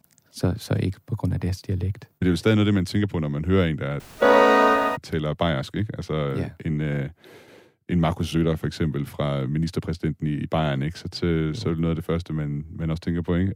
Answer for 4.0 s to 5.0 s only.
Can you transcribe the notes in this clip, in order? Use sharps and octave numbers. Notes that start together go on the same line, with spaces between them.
A3 B3 C#4 B4 D#5 A#5